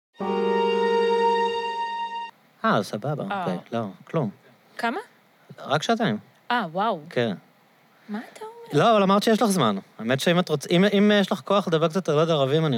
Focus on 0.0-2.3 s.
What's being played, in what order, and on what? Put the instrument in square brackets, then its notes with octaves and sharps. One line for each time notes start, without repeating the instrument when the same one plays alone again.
[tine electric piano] G3 F#4 G4 [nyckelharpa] G#3 A#4 [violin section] A#5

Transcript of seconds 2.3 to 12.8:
אה, סבבה, אה. אוקיי. לא, כלום. כמה? רק שעתיים, אה, וואו. כן. מה אתה אומר? לא, אבל אמרת שיש לך זמן. האמת שאם את רוצה, אם, אם יש לך כוח לדבר קצת על עוד ערבים, אני